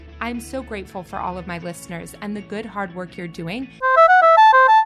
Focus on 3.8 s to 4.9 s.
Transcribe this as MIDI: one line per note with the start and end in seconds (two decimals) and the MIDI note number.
3.82 3.92 72
3.97 4.08 76
4.08 4.19 78
4.22 4.34 76
4.37 4.51 81
4.53 4.68 72
4.68 4.80 81